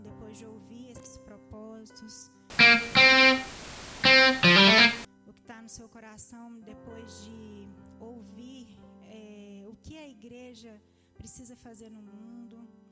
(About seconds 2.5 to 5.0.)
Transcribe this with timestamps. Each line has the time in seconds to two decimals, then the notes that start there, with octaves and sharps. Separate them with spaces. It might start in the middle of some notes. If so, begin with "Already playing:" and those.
2.60 A#3
2.97 C4
4.05 C4
4.44 F3
4.56 G3
4.67 A3
4.78 A#3